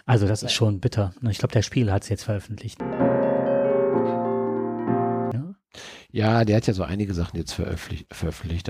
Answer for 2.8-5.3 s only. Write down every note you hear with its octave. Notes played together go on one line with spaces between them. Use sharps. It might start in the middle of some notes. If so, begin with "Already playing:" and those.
Already playing: C#2 C3 F3 A#3
D#5
C#2 C3 F3 A#3 C#5
D#5
C#5
G#4
G4
A#2 F3 C4 F4
G4
D#4
F4
F4
A#2 F3 C4 G4